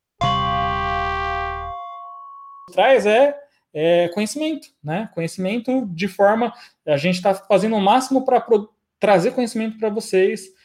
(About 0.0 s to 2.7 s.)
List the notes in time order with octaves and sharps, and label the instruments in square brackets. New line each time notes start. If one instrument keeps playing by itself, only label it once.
[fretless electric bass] D#1 C3 G3 [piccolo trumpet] G4 [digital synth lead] F5 [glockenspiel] C6 C#6 F#7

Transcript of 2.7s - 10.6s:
traz é, é, conhecimento, né? Conhecimento de forma. A gente está fazendo o máximo para trazer conhecimento para vocês,